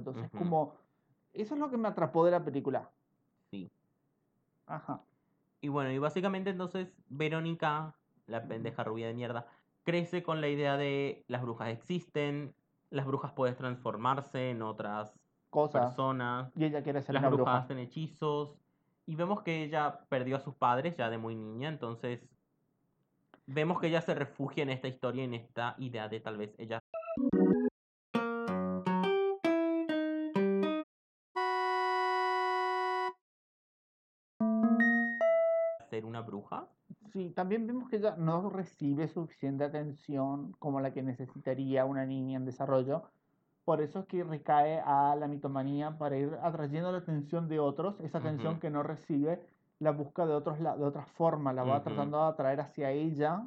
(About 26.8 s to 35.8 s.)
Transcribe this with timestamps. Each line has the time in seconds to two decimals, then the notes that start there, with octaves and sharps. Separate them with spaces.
26.94 E5
27.17 B3 C#4
27.33 F#3 G3 C#4 D#4 F#4 A#4
27.53 B3 G#4
28.15 A#3
28.48 F#2
28.86 F#3
29.03 G4
29.45 E4
29.89 D#4
30.36 G3
30.63 D#4
31.36 F#4 B5
34.40 A3
34.63 A#3
34.80 A#6
35.21 E5